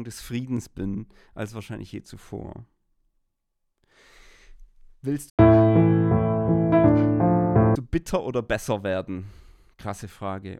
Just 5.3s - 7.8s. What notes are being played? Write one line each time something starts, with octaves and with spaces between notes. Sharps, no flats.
A2 E4
E3
A2
E3
E4
A2 D4
F3
A2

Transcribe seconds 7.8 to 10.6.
du bitter oder besser werden? Krasse Frage.